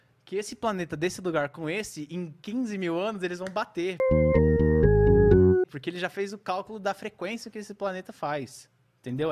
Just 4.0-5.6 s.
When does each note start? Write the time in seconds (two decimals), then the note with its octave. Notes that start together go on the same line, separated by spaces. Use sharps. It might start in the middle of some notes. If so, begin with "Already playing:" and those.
Already playing: C5
4.11 D#2
4.34 D#2 A#4
4.59 D#2
4.83 G#1 G#4
5.07 F#2
5.31 F#2 F#4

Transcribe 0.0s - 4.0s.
Que esse planeta desse lugar com esse, em 15 mil anos, eles vão bater.